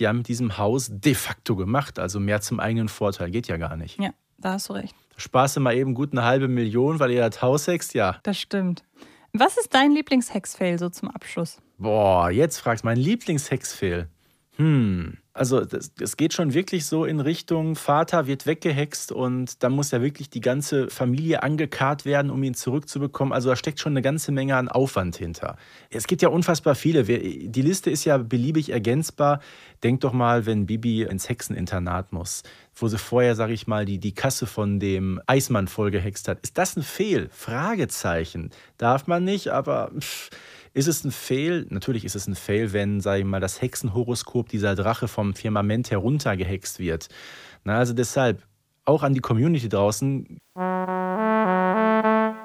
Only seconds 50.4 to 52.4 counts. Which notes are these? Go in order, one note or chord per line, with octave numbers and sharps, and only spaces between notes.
F#3
F#3
A3
F#3
A3
A3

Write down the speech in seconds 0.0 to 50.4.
ja mit diesem Haus de facto gemacht. Also mehr zum eigenen Vorteil geht ja gar nicht. Ja, da hast du recht. Du mal eben gut eine halbe Million, weil ihr das Haus hext? Ja. Das stimmt. Was ist dein Lieblingshexfail so zum Abschluss? Boah, jetzt fragst mein Lieblingshexfail. Hm, also das geht schon wirklich so in Richtung Vater wird weggehext und dann muss ja wirklich die ganze Familie angekarrt werden, um ihn zurückzubekommen. Also da steckt schon eine ganze Menge an Aufwand hinter. Es gibt ja unfassbar viele. Die Liste ist ja beliebig ergänzbar. Denk doch mal, wenn Bibi ins Hexeninternat muss, wo sie vorher, sag ich mal, die, die Kasse von dem Eismann vollgehext hat. Ist das ein Fehl? Fragezeichen. Darf man nicht, aber pff, ist es ein Fail? Natürlich ist es ein Fail, wenn, sag ich mal, das Hexenhoroskop dieser Drache vom Firmament heruntergehext wird. Na, also deshalb, auch an die Community draußen,